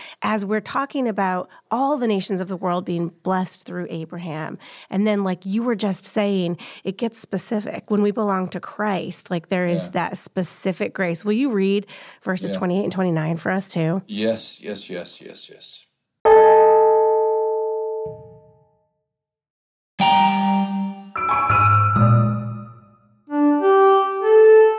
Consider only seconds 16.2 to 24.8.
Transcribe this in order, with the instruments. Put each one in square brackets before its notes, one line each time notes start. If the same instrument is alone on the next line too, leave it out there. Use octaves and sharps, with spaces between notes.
[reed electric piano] A4 D#5 G#5 A5
[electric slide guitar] G3 G5 A#5
[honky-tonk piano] E6 D7
G#5 C#6 D7
[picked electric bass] G#2 [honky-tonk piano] E6 F6 D#7
[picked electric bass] A#2 G#3 [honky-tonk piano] D5 D#6
[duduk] D4
G4
A4